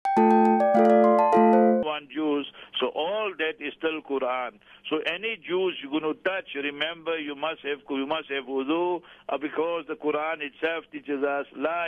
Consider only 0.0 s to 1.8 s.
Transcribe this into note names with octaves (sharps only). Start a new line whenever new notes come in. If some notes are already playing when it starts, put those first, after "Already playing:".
G5
A3 F4 A4 A5
G5
G5
D5
A3 F4 A4 F5
F5
D5
C6
A5
A3 F4 A4 F5
C5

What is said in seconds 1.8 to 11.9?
one juz, so all that is still Quran. So any juz you're going to touch, remember you must have you must have wudu uh, because the Quran itself teaches us la